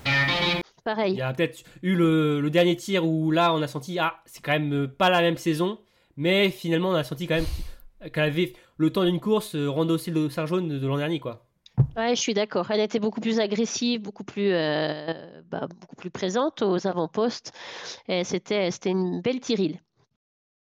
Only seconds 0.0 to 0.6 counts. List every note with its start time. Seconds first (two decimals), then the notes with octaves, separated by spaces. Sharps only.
0.06 C#3
0.28 F3
0.41 F3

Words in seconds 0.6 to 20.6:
Il pareil. y a peut-être eu le, le dernier tir où là on a senti ah c'est quand même pas la même saison, mais finalement on a senti quand même qu'elle avait le temps d'une course euh, rendossé le dossard jaune de l'an dernier quoi. Ouais, je suis d'accord. Elle était beaucoup plus agressive, beaucoup plus, euh, bah, beaucoup plus présente aux avant-postes. C'était, c'était une belle Tyril